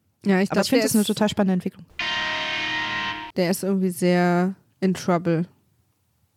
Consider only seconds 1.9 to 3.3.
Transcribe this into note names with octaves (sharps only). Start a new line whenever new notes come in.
D#4 F4